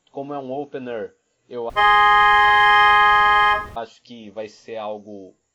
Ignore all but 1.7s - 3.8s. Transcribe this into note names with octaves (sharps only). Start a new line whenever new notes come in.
G#4 D#5 C6